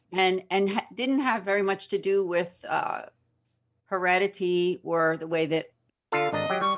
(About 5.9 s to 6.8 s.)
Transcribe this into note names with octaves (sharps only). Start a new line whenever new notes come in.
D3 F4 A4 F5
G#1 D4 D#5 A#5
F#3 G4
G3 C#6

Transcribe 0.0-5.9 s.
And, and ha- didn't have very much to do with uh, heredity or the way that,